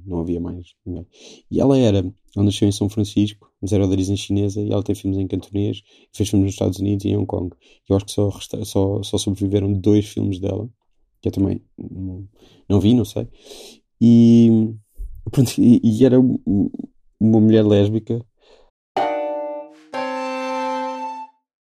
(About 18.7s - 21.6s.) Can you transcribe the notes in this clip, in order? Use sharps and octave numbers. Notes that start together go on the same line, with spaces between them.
D#3 D4 F#4 F5 F#5
C4 C#5 A5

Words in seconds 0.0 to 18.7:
Não havia mais ninguém. E ela era, ela nasceu em São Francisco, mas era de origem chinesa e ela tem filmes em cantonês, fez filmes nos Estados Unidos e em Hong Kong. Eu acho que só, só, só sobreviveram dois filmes dela, que eu também não, não vi, não sei. E, pronto, e, e era uma mulher lésbica